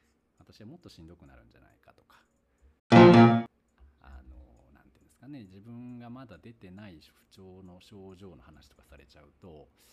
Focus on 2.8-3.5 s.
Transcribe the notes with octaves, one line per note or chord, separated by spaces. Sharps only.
A#2 F3
A#2